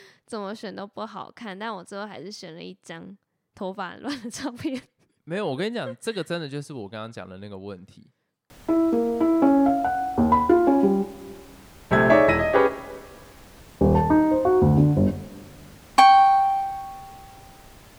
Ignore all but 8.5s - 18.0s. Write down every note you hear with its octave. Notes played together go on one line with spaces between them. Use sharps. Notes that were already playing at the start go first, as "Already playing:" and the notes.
E4
A#3
E4
C#4
F5
F#5
D#2
B5
F4
C#4
G3
A#1 C3 A3 G#6
D#4 G#4 C#5 D5 E5
E1 E4 E5 A#6 D#7
D#5
C#4 G4 G#4 B4 C#5
D#1
A5
D#4
C5
F#4
D2
D3
G1
G5 C#6